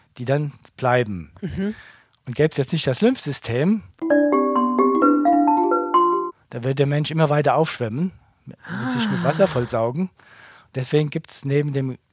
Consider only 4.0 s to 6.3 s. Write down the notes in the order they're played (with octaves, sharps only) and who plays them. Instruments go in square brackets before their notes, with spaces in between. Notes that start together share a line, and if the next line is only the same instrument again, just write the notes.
[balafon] E4
[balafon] D4 [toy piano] D5
[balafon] C4 [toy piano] G4
[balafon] B3 [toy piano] C6
[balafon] C4 [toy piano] G4
[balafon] E4
[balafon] D4 [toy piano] B4
[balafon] E4 [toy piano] F5
[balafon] D4
[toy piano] A5
[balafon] F4
G4
[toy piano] B4
[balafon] F4 [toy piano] C6
[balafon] G4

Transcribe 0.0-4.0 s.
die dann bleiben. Und gäbe es jetzt nicht das Lymphsystem,